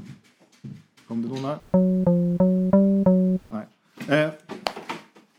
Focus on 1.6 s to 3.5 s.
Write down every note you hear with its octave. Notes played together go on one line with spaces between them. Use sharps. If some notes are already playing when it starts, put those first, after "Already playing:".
F#3
F3
F#3
G3
F#3